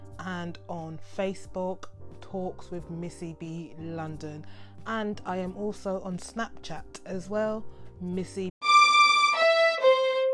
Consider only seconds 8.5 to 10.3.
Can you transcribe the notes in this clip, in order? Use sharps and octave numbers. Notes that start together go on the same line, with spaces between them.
D6
E5
C5